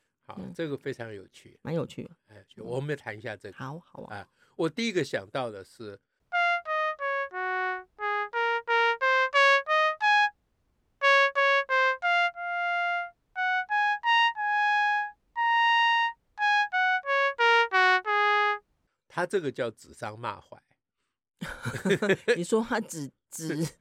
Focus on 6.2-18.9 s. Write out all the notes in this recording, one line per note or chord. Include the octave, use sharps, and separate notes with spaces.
F5
D#5
C#5
F#4
G#4
A#4
A#4
C5
C#5
D#5
G#5
C#5
C#5
C5
F5
F5
F#5
G#5
A#5
G#5
A#5
G#5
F#5
C#5
A#4
F#4
G#4